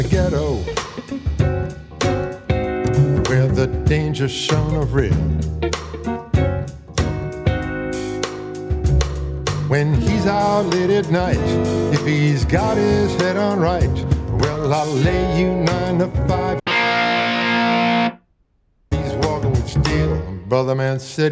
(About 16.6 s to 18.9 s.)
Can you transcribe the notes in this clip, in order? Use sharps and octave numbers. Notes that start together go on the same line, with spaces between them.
F3 A#3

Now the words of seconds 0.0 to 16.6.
ghetto where the danger shone of red. When he's out late at night, if he's got his head on right, well, I'll lay you nine to five,